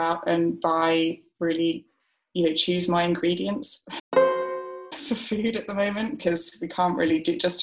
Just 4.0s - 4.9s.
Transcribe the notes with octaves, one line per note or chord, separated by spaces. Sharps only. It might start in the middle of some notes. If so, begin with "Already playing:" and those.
F#4 C5